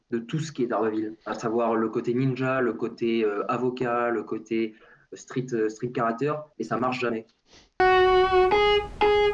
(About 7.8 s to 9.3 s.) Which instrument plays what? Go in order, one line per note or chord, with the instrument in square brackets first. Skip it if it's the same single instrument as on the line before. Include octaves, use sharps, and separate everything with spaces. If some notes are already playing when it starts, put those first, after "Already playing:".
Already playing: [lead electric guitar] F#4
G#4
G#4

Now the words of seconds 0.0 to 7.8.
de tout ce qui est Daredevil, à savoir le côté ninja, le côté euh, avocat, le côté euh, street, euh, street character, et ça marche jamais.